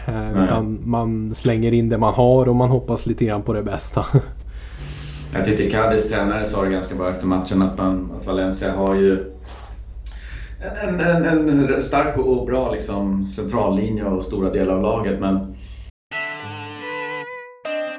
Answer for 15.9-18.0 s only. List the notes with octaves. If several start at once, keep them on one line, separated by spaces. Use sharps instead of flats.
D3 E5
G#2
B4
C4 D4 D#5